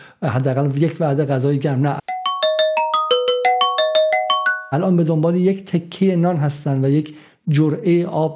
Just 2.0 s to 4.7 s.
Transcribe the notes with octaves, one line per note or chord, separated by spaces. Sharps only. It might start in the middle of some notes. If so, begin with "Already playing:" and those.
F#5
C#6
D#5
D#5
A#5
D#6
B4
B4
F#5
C#6
D#5
D#5
F#5
C#6
F#6